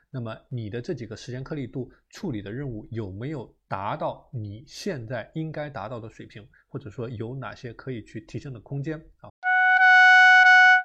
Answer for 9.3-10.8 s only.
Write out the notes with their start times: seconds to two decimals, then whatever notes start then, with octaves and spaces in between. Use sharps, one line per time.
9.45 F#5
9.79 F#5
10.44 F#5